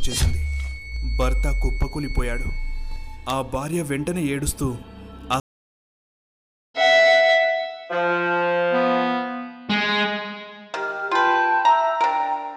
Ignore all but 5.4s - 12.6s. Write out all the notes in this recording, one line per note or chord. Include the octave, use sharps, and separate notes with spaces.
E5 F#5
F3
B3
G#3
D#3 G4 F6
F4 B4 G5 A5 G6
E5 A#5 E6
D4 A#4 G5 A#5